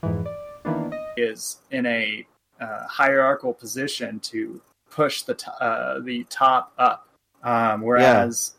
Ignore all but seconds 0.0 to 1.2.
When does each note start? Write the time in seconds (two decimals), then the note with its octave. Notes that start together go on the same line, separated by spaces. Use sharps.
0.03 F2 G#2 E3
0.26 D5
0.65 D#3 E3 A#3 B3 D4
0.92 D#5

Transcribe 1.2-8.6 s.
is in a uh, hierarchical position to push the t- uh, the top up. Um, whereas